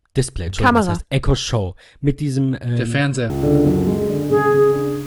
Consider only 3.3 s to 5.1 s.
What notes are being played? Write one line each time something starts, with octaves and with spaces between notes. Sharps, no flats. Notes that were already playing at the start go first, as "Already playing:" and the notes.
Already playing: C#2
D3
F#2
G#3
D3
C#3 G#4
C#3
D4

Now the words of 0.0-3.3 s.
Display. Kamera. Das heißt Echo Show. Mit diesem, ähm, Der Fernseher.